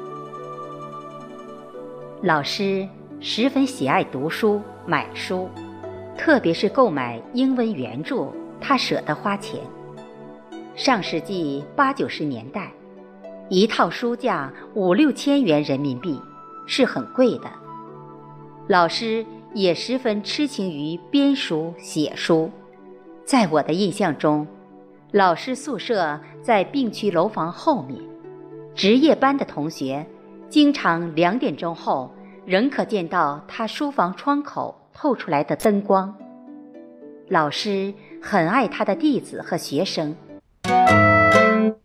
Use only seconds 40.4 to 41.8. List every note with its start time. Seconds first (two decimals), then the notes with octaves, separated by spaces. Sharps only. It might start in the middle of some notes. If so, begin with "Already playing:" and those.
40.64 F#3 B3
40.87 F2 G#2 A#4 E5
41.32 G3 A3 C5